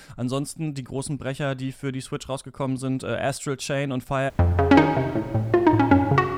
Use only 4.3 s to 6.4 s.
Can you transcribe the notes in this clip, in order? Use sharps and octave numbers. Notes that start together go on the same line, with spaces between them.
F2
C#3
C#4
D#3 D#4
C3
A2
A2
A2 F4
D#4
A2
C#4
F#2 C#4
C#3
F#4